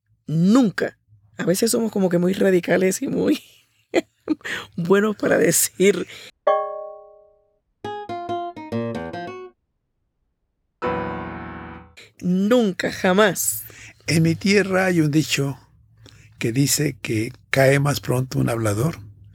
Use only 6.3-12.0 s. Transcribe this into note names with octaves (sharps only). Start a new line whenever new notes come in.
G#4 D5 D#5 G5 C#6
G#4
F4
F4
D#4
A#2
E2
F3
F#4
A#1 E2 F#3 B4 E6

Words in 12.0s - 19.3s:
nunca, jamás. En mi tierra hay un dicho que dice que cae más pronto un hablador